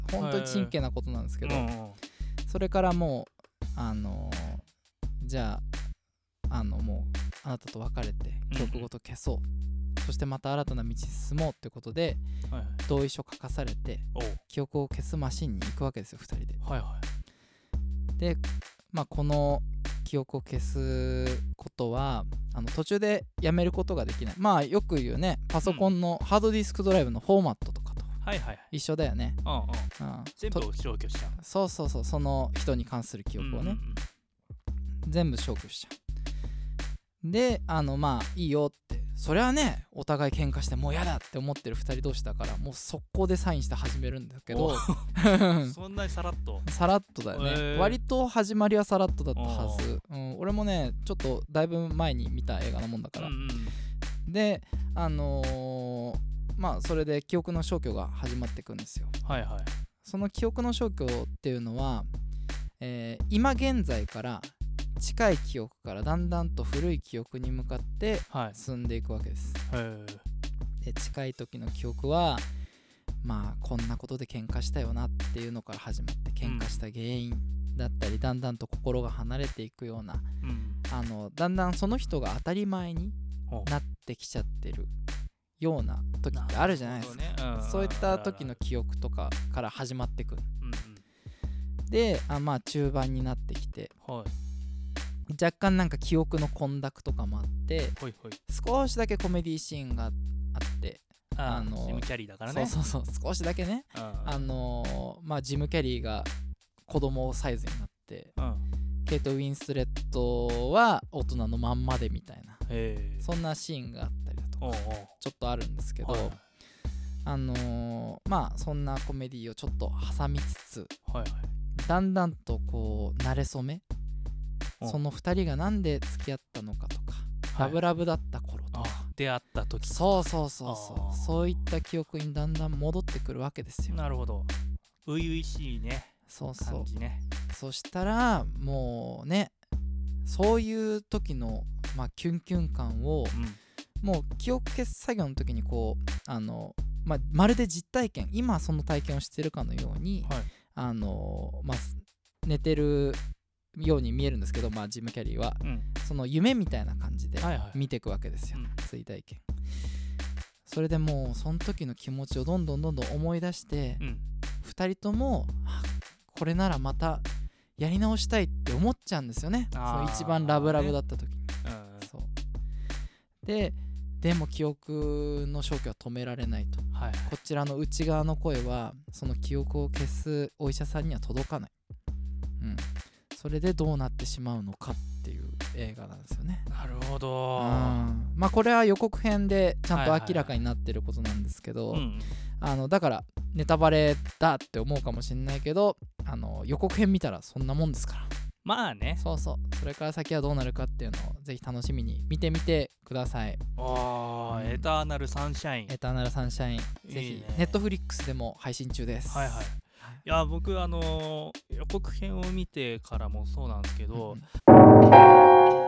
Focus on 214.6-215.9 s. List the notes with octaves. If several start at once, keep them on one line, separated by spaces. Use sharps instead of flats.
G1 A2 C3 D#4 C#5 F#5
F#4 C5 F5 G5 G#5 A#5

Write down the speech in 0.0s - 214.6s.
本当に真剣なことなんですけど、それからもうあのーじゃああのもうあなたと別れて記憶ごと消そう、そしてまた新たな道に進もうってことではいはい。同意書書かされて 記憶を消すマシンに行くわけですよ2人で。はいはい。でまあこの記憶を消すことはあの途中でやめることができない。まあよく言うねパソコンのハードディスクドライブのフォーマットとかと一緒だよね、うんうん。うん、と全部を消去しちゃうそうそうそうその人に関する記憶をね、全部消去しちゃう。であのまあいいよってそれはねお互い喧嘩してもう嫌だって思ってる2人同士だからもう速攻でサインして始めるんだけど。うん そんなにさらっと。さらっとだよね、へー。割と始まりはさらっとだったはず、うん、俺もねちょっとだいぶ前に見た映画なもんだから、うんうんであのーまあそれで記憶の消去が始まっていくんですよ。はいはい。その記憶の消去っていうのは、えー今現在から近い記憶からだんだんと古い記憶に向かってはい。進んでいくわけです。へー。で近い時の記憶はまあこんなことで喧嘩したよなっていうのから始まって喧嘩した原因だったり、だんだんと心が離れていくようなうん。あのだんだんその人が当たり前になってきちゃってるような時ってあるじゃないですか、ね。ん。そういった時の記憶とかから始まってくる。うんであまあ中盤になってきてうんはい若干なんか記憶の混濁とかもあって少しだけコメディシーンがあって、ああののジムキャリーだからね。そうそうそう少しだけね。うん。あのーまあジム・キャリーが子供サイズになってうん。ケイト・ウィンスレットは大人のまんまでみたいなそんなシーンがあったりだとかちょっとあるんですけど、はい。あのーまあそんなコメディをちょっと挟みつつはいはい。だんだんとこう慣れ初めお その2人がなんで付き合ったのかとか、はい。ラブラブだった頃とか、あ出会った時そうそうそうそあー。うそういった記憶にだんだん戻ってくるわけですよ。なるほど。初々しいね。そうそう。感じね。そしたらもうねそういう時の、まあ、キュンキュン感をうん。もう記憶消す作業の時にこうあの、まあ、まるで実体験今その体験をしてるかのように、はい。あのまあ、寝てるように見えるんですけど、まあ、ジム・キャリーは。うん。その夢みたいな感じではいはい。見ていくわけですよ、うん。追体験。それでもうその時の気持ちをどんどんどんどん思い出して、うん。2人ともあ これならまたやり直したいって思っちゃうんですよね。その一番ラブラブだった時に、うん。そう。っででも記憶の消去は止められないと。はい。こちらの内側の声はその記憶を消すお医者さんには届かない、うん、それでどうなってしまうのかっていう映画なんですよね。なるほうどん。まあこれは予告編でちゃんと明らかになってることなんですけど、うんあのだからネタバレだって思うかもしれないけどあの予告編見たらそんなもんですから。まあね。そうそう。それから先はどうなるかっていうのをぜひ楽しみに見てみてください。あーエターナルサンシャイン。エターナルサンシャイン。ぜひネットフリックスでも配信中です。はいはいい。や僕あのー予告編を見てからもそうなんですけど、うん